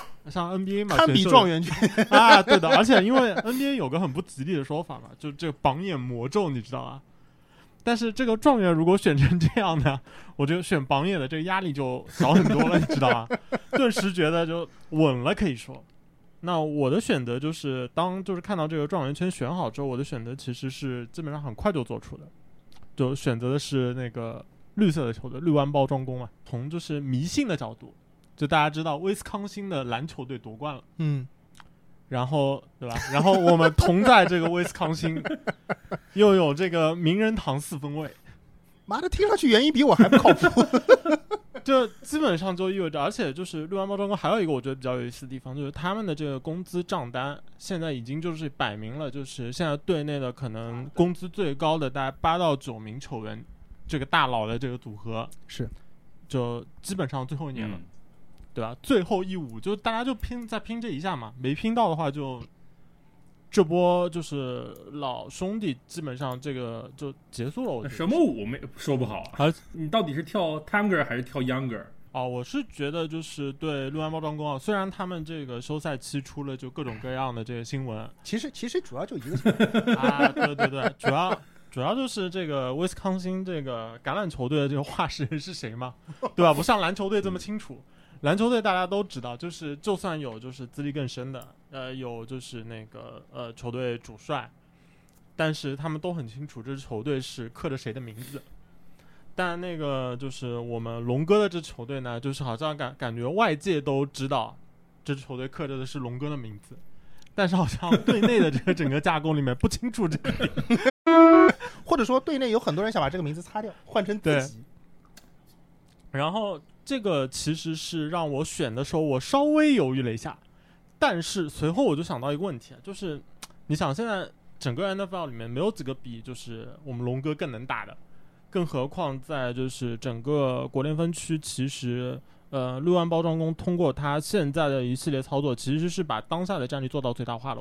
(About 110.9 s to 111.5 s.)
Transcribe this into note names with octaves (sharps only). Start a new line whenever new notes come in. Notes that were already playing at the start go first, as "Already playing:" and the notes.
E4
F#4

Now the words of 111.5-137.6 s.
或者说队内有很多人想把这个名字擦掉，换成自己。然后这个其实是让我选的时候，我稍微犹豫了一下，但是随后我就想到一个问题，就是你想现在 整个 NFL 里面没有几个比就是我们龙哥更能打的，更何况在就是整个国联分区，其实呃六万包装工通过他现在的一系列操作，其实是把当下的战力做到最大化了。